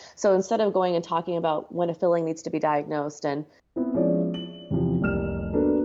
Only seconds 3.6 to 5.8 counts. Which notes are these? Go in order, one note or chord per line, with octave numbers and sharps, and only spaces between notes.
B3 C4 E4
F3 G#3 C#4 E4 C#5 D5
F#7
E2 C3 E3 F3
F1 C2 A#3 F6 E7
A#3 B3 D4 F#4 A4 B4